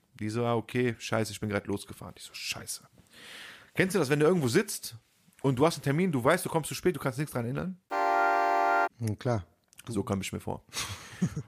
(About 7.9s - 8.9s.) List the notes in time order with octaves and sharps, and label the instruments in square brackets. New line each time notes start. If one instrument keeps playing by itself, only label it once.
[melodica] D4 F4 G4 A#4